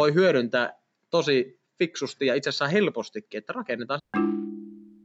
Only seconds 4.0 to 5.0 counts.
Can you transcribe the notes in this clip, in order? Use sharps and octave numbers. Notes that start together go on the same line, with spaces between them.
G#3 D4 E4 F4